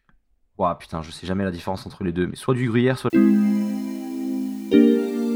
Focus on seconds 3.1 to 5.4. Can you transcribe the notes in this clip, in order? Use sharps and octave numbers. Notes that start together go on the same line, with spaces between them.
G#3 C4 E4
A#3 D4 G4 A#4